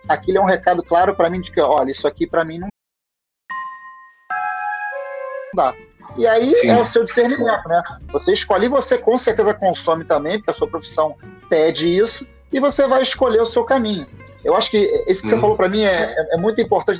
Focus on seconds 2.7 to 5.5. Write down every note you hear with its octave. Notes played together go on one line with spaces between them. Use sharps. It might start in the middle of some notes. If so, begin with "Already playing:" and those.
C6 A#6
F#5 G#5 E6 G6 G#6
C5 C#5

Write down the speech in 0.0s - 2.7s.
aquilo é um recado claro para mim de que, olha, isso aqui para mim não